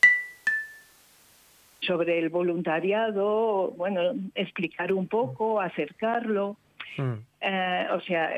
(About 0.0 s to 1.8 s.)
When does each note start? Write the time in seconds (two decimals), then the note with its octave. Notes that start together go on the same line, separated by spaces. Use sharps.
0.03 B6
0.47 A6